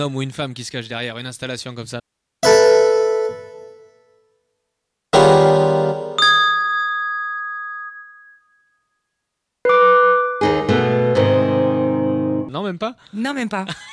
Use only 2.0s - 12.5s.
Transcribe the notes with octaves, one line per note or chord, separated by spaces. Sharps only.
A4 B4 E5
D#3 G3 B3 F4 G#4 C#5
D#6 G#6
B4 D6
D#2 D#4 G#4
B2 A3 B3
G#2 C3 D#3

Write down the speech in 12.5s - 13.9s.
Non, même pas? Non, même pas.